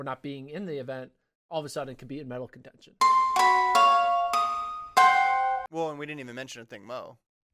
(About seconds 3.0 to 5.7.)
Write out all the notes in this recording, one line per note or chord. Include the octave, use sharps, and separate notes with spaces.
C6
F#4 B5
C#5 F5
D#6
C5 F#5 G5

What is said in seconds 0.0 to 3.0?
not being in the event, all of a sudden could be in medal contention.